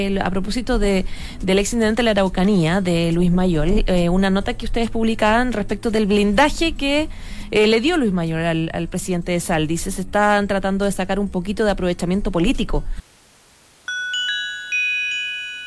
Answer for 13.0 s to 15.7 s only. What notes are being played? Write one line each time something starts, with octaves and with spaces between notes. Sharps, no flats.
F#6
F#7
G#6
D#7
F#7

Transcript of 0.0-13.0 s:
a propósito de, del ex intendente de la Araucanía, de Luis Mayor, eh, una nota que ustedes publicaban respecto del blindaje que eh, le dio Luis Mayor al, presidente de Sal. Dice, se están tratando de sacar un poquito de aprovechamiento político.